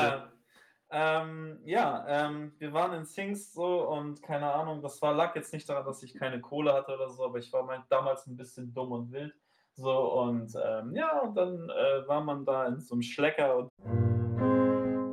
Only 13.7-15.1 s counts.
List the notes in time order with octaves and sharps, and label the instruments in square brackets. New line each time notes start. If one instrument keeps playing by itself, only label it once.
[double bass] G2 A#2
G#3 C4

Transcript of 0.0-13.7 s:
Ähm, ähm, ja, ähm, wir waren in Sings so und keine Ahnung, das war, lag jetzt nicht daran, dass ich keine Kohle hatte oder so, aber ich war mein, damals ein bisschen dumm und wild. So und ähm, ja, und dann äh, war man da in so einem Schlecker und